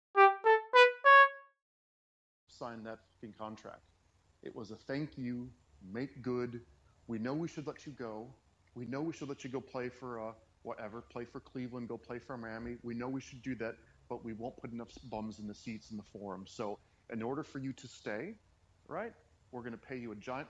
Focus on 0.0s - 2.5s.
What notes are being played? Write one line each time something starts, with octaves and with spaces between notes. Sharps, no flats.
G4
A4
B4
C#5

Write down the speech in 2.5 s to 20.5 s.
signed that fucking contract. It was a thank you, make good. We know we should let you go. We know we should let you go play for uh, whatever, play for Cleveland, go play for Miami. We know we should do that, but we won't put enough bums in the seats in the forum. So, in order for you to stay, right, we're going to pay you a giant